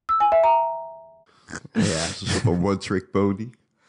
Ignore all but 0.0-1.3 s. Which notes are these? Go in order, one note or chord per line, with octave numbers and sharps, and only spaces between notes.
E6
G#5
E5
A#5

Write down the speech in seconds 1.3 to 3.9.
Ja. Een soort one-trick pony.